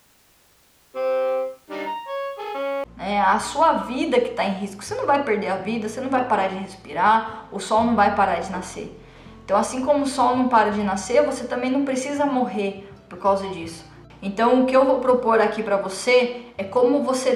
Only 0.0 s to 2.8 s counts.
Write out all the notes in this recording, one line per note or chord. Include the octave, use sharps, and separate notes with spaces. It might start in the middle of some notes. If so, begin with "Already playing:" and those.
C4 G4
G3 D4 D#4
A#5
C#5
G#4 A4
C#4